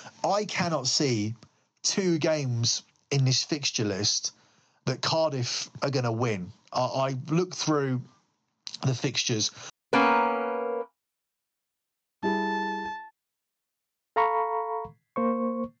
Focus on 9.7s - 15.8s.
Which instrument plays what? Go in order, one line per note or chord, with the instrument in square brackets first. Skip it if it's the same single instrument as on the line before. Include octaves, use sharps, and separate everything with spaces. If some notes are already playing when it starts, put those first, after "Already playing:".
[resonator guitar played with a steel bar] A#3 B3 C#4 A#4 B4
[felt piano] G3 E4 G#4 [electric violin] A5
[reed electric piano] A4 F5 A#5 B5 C#6
A#3 C5 C#6